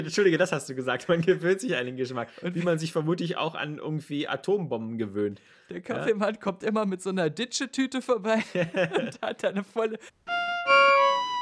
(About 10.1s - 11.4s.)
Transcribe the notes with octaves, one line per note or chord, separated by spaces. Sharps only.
F5
C#5 F6 D7
B5